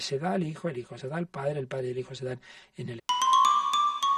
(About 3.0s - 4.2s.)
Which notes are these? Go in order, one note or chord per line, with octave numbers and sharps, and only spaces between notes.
B5
C6
C#6
D6
D6
C#6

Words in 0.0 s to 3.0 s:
se da al Hijo, el Hijo se da al Padre, el Padre y el Hijo se dan en el